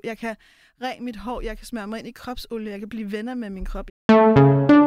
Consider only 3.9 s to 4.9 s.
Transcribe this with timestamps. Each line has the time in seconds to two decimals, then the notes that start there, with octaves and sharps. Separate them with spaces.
4.09 A3
4.36 C#3
4.69 D4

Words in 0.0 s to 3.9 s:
Jeg kan ræ mit hår. Jeg kan smøre mig ind i kropsolie. Jeg kan blive venner med min krop.